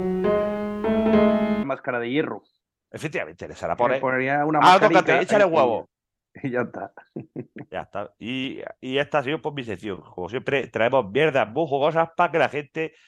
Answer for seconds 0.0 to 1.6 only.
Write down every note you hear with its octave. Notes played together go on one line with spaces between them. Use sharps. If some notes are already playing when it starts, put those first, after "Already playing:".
Already playing: F#3
G#3
A3
A3
G#3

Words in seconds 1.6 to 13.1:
máscara de hierro. Efectivamente, les hará poner. ponía una Ah, tócate, échale huevo. Y ya está. Ya está. Y, y esta ha sido por mi sección. Como siempre, traemos mierdas muy jugosas para que la gente